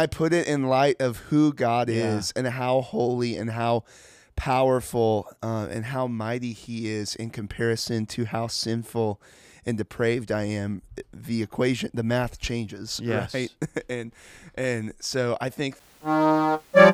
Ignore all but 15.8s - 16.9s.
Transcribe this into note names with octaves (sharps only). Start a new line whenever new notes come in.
D#3
F3 G3 C#5 D5